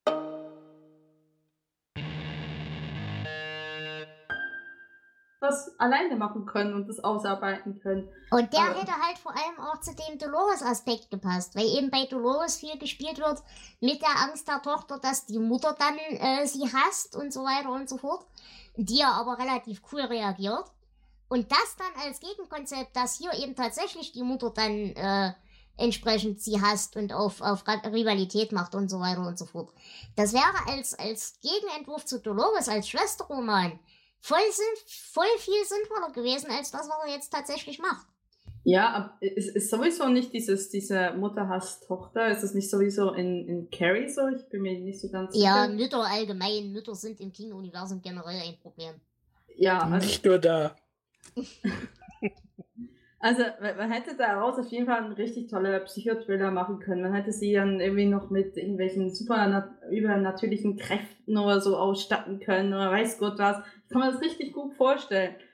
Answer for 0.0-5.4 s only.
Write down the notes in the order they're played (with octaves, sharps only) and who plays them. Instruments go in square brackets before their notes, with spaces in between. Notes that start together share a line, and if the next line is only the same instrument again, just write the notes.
[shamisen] D#3 D#5
[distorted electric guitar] D#2 D3
G#2 D#3
A#4 D#5
[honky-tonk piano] G6